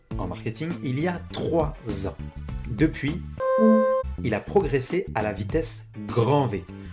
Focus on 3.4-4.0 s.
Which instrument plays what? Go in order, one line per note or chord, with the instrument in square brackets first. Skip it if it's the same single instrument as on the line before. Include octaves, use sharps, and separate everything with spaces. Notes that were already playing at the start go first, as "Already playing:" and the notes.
Already playing: [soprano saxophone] C5
[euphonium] A3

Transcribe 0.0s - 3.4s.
en marketing il y a 3 ans. Depuis,